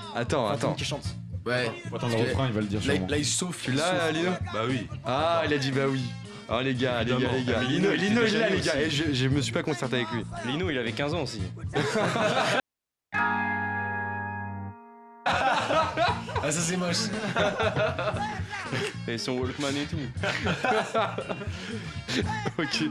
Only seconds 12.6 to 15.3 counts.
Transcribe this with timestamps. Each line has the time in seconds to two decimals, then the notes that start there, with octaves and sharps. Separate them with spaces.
13.14 G2 A#3 G#4 G#5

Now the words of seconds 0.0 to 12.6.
Attends, attends. qui chante. Ouais. Faut attendre le refrain, il va le dire Là, sûrement. là, il chauffe. Tu l'as, Lino Bah oui. Ah, il a dit bah oui. Ah les gars, les gars, les gars. Lino, Lino, il Lino, était il l'a déjà les gars. Et je, je me suis pas concerté avec lui. Lino, il avait 15 ans aussi.